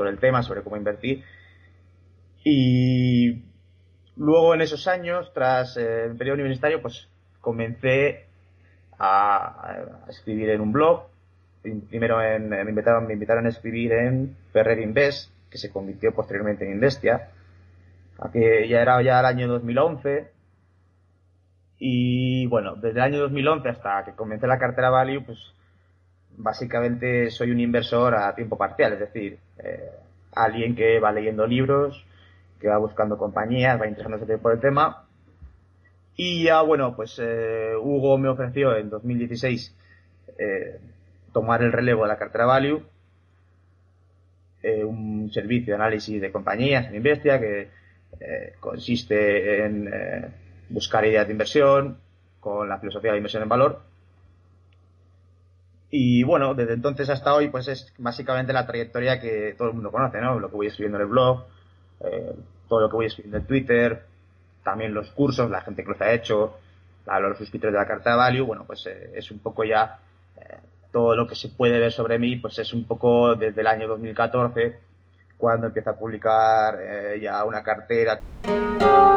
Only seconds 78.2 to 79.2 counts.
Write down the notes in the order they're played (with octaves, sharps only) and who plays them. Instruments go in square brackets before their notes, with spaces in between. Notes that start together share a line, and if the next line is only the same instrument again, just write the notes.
[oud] G#3 A#3
[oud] C#4 G#4 F5 [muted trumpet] G4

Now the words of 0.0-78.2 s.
sobre el tema, sobre cómo invertir. Y luego en esos años, tras eh, el periodo universitario, pues comencé a, escribir en un blog. Primero en, me, invitaron, me invitaron a escribir en Ferrer Invest, que se convirtió posteriormente en Investia. Aquí ya era ya el año 2011. Y bueno, desde el año 2011 hasta que comencé la cartera Value, pues básicamente soy un inversor a tiempo parcial, es decir, eh, alguien que va leyendo libros, que va buscando compañías, va interesándose por el tema y ya, bueno, pues eh, Hugo me ofreció en 2016 eh, tomar el relevo de la cartera Value, eh, un servicio de análisis de compañías en Investia que consiste en buscar ideas de inversión con la filosofía de inversión en valor. Y bueno, desde entonces hasta hoy, pues es básicamente la trayectoria que todo el mundo conoce, ¿no? Lo que voy escribiendo en el blog, todo lo que voy escribiendo en Twitter, también los cursos, la gente que los ha hecho, los suscriptores de la carta de value, bueno, pues eh, es un poco ya eh, todo lo que se puede ver sobre mí, pues es un poco desde el año 2014, cuando empieza a publicar eh, ya una cartera